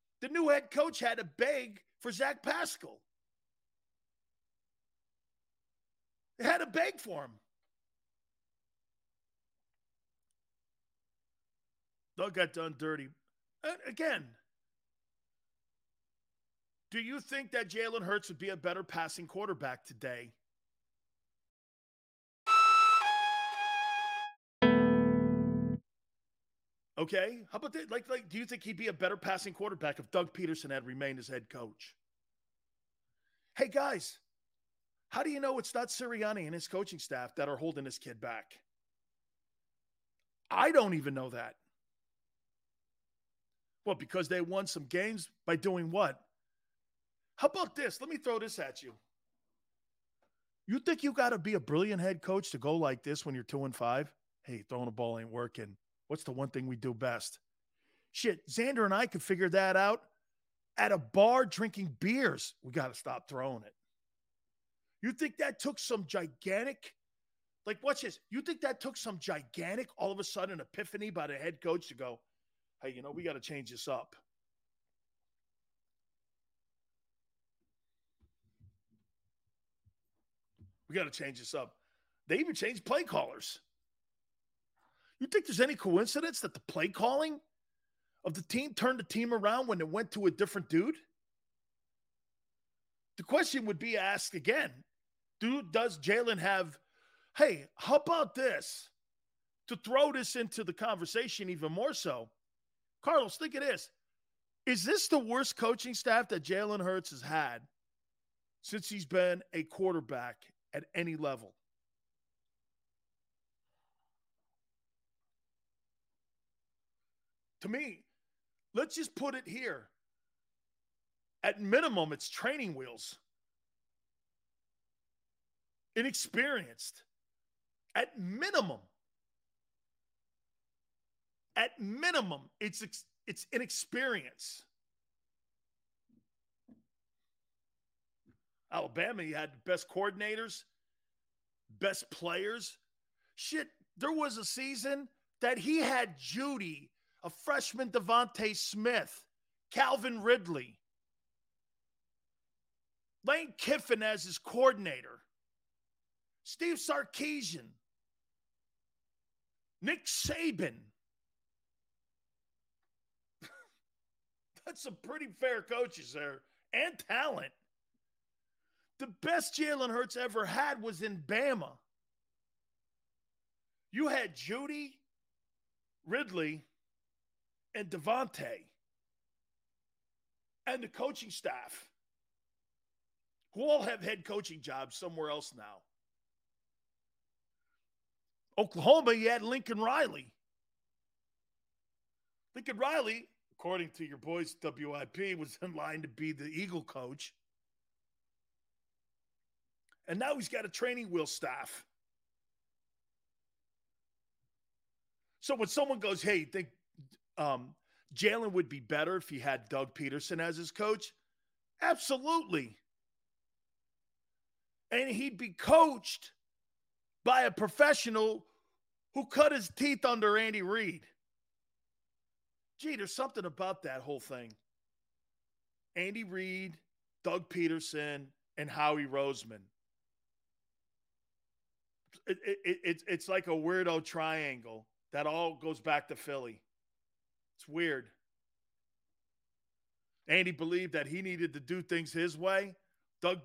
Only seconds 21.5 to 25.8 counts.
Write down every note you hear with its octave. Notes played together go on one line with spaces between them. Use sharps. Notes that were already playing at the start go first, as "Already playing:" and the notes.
E6
G#5
G#5
D#1 A3 B3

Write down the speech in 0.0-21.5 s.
the new head coach had to beg for Zach Pascal. They had to beg for him. Doug got done dirty. And again, do you think that Jalen Hurts would be a better passing quarterback today?